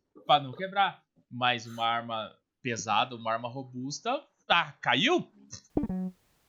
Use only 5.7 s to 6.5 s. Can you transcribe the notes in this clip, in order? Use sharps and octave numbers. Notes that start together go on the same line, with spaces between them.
D4
A3
F#3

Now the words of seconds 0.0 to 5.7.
Pra não quebrar. Mas uma arma pesada, uma arma robusta, tá, caiu?